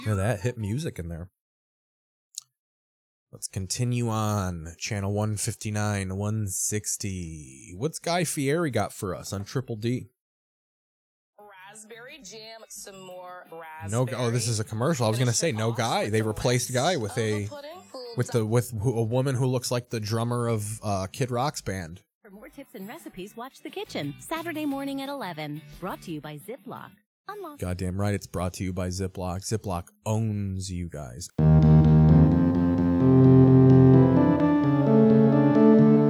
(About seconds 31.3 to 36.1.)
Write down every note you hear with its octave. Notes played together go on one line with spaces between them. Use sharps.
D#2
D#2
D#2
F2
F2
F2
F2
C3
F2
C3
F2
E3
D4
D4
C#3
A3
C#3
D4
A3
D3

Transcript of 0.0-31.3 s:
Look at that hit music in there. Let's continue on. Channel 159, 160. What's Guy Fieri got for us on Triple D? Raspberry jam, some more raspberry. No, oh, this is a commercial. I was gonna say no guy. They replaced Guy with a with the with who- a woman who looks like the drummer of uh, Kid Rock's band. For more tips and recipes, watch The Kitchen, Saturday morning at 11. Brought to you by Ziploc. Unlock. Goddamn right, it's brought to you by Ziploc. Ziploc owns you guys.